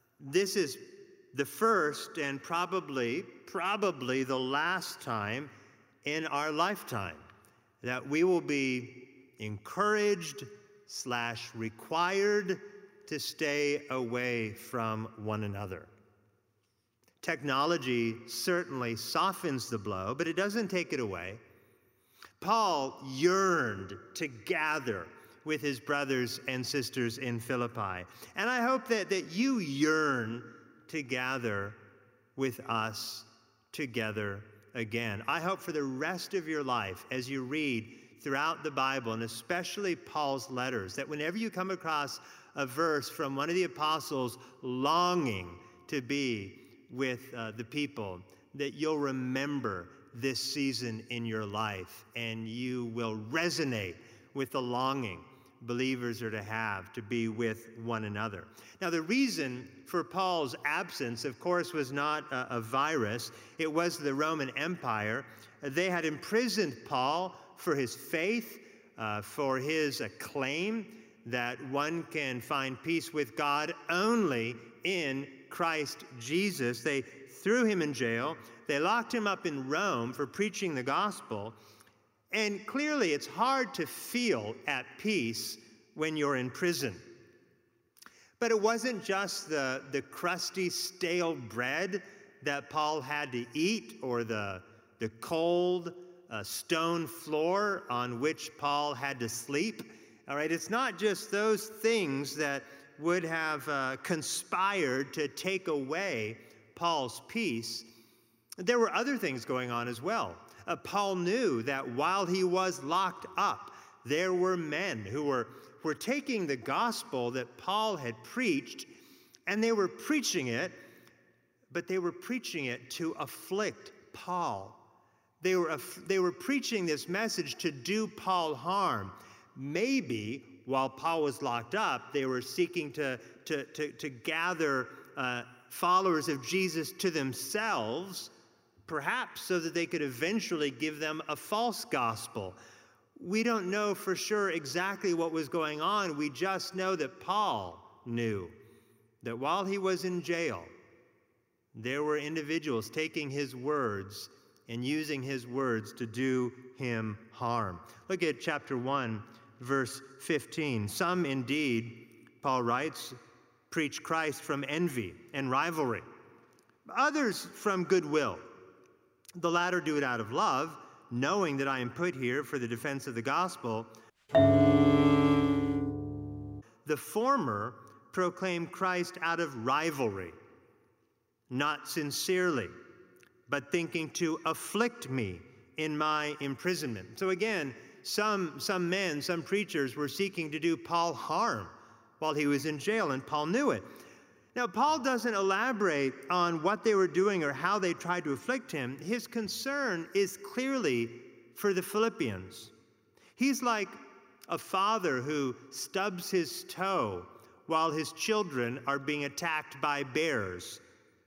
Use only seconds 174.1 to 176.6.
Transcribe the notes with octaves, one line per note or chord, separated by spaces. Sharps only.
D2 G#2 D3 C#4 E5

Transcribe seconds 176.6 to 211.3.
The former proclaim Christ out of rivalry, not sincerely, but thinking to afflict me in my imprisonment. So again, some, some men, some preachers were seeking to do Paul harm while he was in jail, and Paul knew it. Now, Paul doesn't elaborate on what they were doing or how they tried to afflict him. His concern is clearly for the Philippians. He's like a father who stubs his toe while his children are being attacked by bears.